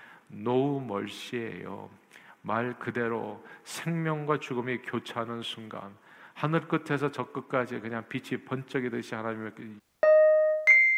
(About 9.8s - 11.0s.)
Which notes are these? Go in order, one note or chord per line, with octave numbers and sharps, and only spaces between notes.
D#5
C7 C#7